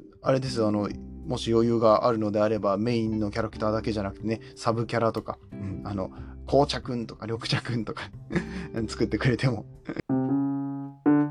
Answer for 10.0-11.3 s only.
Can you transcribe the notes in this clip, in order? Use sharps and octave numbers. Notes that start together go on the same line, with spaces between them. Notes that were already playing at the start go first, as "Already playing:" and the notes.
C3
C#3
D3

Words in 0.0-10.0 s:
あれですよ、あの、もし余裕があるのであれば、メインのキャラクターだけじゃなくてね、サブキャラとか、うん、あの、紅茶くんとか緑茶くんとか作ってくれても